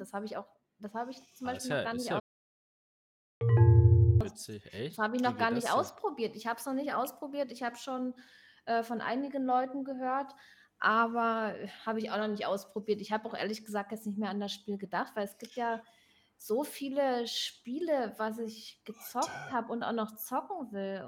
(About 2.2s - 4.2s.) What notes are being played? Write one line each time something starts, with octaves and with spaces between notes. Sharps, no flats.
A#2
G#2
F2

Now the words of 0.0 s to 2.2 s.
Das habe ich auch das habe ich zum ah, Beispiel ja, noch gar nicht ja